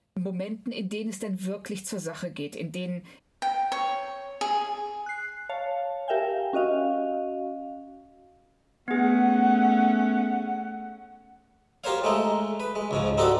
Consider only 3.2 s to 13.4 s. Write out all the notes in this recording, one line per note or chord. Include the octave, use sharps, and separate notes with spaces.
G5
C#5
G#4
F#6 C7
C#5 F5 A5
G4 A#4 E5 F5 G5 G#5
C#4 F#4 D#5 F5
A3 B3 C#4 G#4 F#5
F4 G4 A#4 C5 C#5 F5
G#3 A3 D#4
B4
G#3
C#2 G#2 F3
C4 D#4 F#4 G4 A4 D5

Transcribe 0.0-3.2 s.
Momenten, in denen es dann wirklich zur Sache geht, in denen